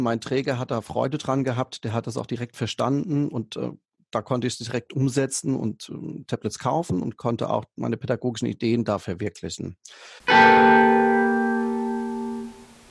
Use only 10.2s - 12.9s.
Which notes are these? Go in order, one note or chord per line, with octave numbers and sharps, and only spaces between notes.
A#3 G4 A4 B4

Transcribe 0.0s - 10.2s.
Mein Träger hat da Freude dran gehabt, der hat das auch direkt verstanden und äh, da konnte ich es direkt umsetzen und äh, Tablets kaufen und konnte auch meine pädagogischen Ideen da verwirklichen.